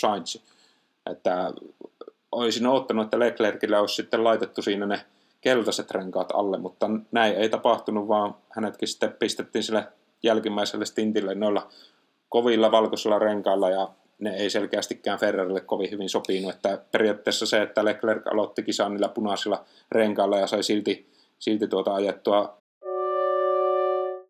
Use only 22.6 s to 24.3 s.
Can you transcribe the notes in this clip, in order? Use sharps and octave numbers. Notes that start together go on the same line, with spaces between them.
F#4 C#5 D5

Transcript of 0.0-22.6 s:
Sainz. Että olisin ottanut, että Leclercille olisi sitten laitettu siinä ne keltaiset renkaat alle, mutta näin ei tapahtunut, vaan hänetkin sitten pistettiin sille jälkimmäiselle stintille noilla kovilla valkoisilla renkailla ja ne ei selkeästikään Ferrarille kovin hyvin sopinut. Että periaatteessa se, että Leclerc aloitti kisan niillä punaisilla renkailla ja sai silti, silti tuota ajettua